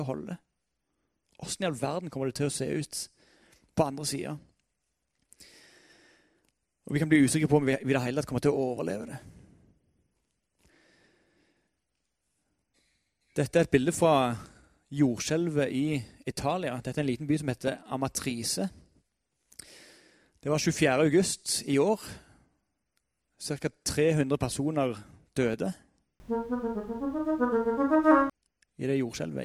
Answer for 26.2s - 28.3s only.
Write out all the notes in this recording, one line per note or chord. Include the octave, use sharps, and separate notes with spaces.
A#3
B3
A#3
G#3
A#3
C#4
D#4
D#4
B3
A#3
A#3
C#4
D#4
D#4
C#4